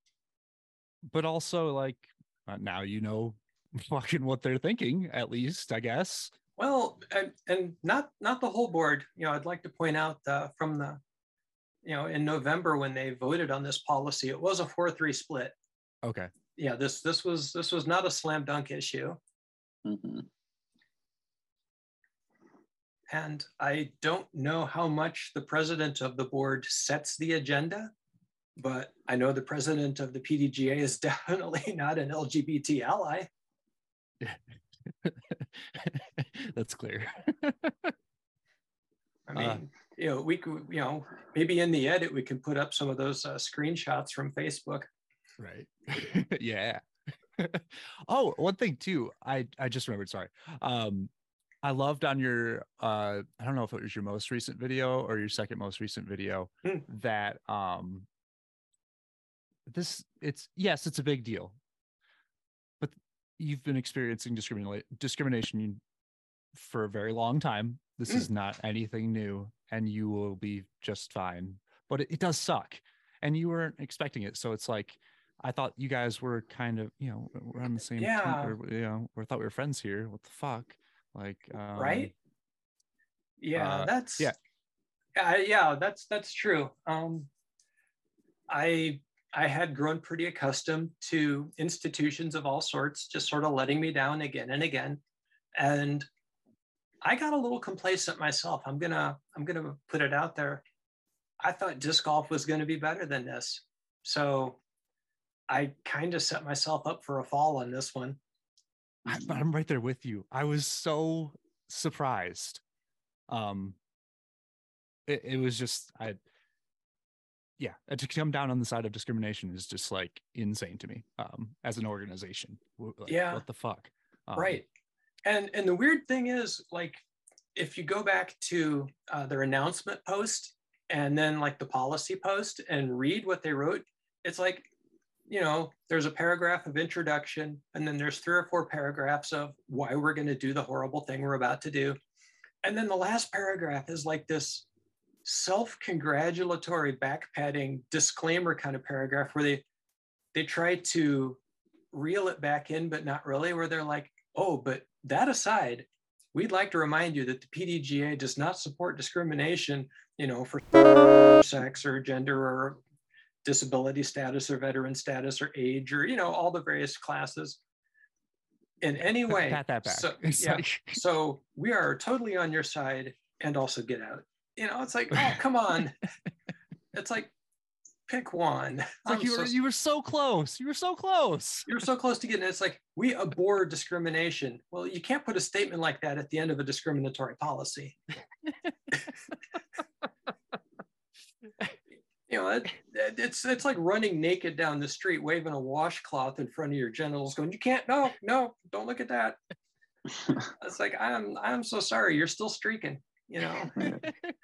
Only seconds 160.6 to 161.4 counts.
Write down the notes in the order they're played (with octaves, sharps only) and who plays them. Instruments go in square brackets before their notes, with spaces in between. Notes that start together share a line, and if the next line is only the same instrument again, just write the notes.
[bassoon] C#3 [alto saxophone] E4
[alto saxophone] D#4
D4
D#4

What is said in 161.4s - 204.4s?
sex or gender or disability status or veteran status or age or you know all the various classes. In any way pat that back. so, yeah, so we are totally on your side and also get out. You know it's like oh come on. It's like pick one. It's like you were so, you were so close. You were so close. You were so close to getting it. It's like we abhor discrimination. Well you can't put a statement like that at the end of a discriminatory policy. You know, it, it's it's like running naked down the street, waving a washcloth in front of your genitals, going, "You can't, no, no, don't look at that." it's like I'm I'm so sorry, you're still streaking, you know.